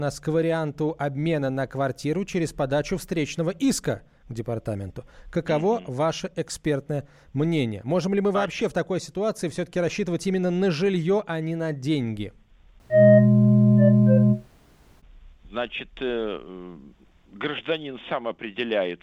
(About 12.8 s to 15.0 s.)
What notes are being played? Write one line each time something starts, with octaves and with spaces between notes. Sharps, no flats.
B2 G#3 D#5
D5
C5